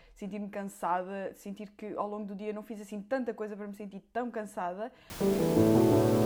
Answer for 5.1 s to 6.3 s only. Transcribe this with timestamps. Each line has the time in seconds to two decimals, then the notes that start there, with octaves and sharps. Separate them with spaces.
5.20 E2 D3 G3 A3
5.38 E3
5.56 A2
5.74 B2
5.92 A2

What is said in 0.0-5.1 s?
sentir-me cansada, sentir que ao longo do dia não fiz assim tanta coisa para me sentir tão cansada.